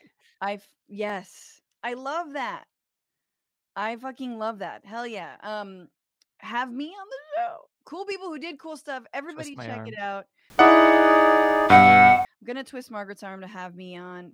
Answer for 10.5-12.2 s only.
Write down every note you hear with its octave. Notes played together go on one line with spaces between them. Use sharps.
D#4 E4 G#4 D5 F#5
G2 B2 F#5 E6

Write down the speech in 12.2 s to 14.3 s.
To twist Margaret's arm to have me on.